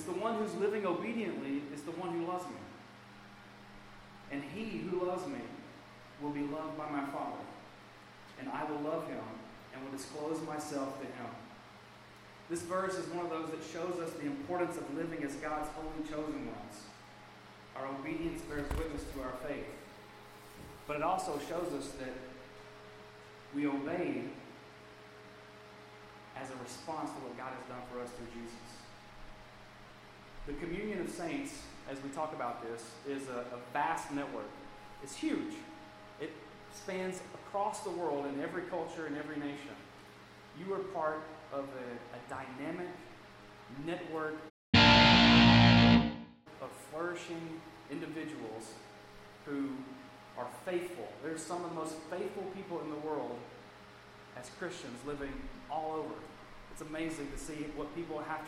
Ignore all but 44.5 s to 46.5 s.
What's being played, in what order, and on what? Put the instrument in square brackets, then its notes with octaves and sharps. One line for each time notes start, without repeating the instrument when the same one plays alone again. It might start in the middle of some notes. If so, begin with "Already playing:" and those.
[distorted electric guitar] A#3 D4